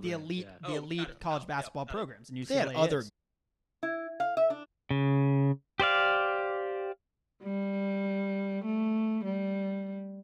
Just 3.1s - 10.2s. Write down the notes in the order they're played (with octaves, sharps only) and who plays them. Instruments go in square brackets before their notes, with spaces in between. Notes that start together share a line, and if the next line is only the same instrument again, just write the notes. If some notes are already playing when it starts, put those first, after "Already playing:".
[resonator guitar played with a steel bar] E4
F5
E5
D4
[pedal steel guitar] C#3
G4 C5 D5 F5
[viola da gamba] G3
A3
G3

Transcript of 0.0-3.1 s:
the elite yeah. the Oh, elite got college basketball got it. programs. And UCLA They had other is.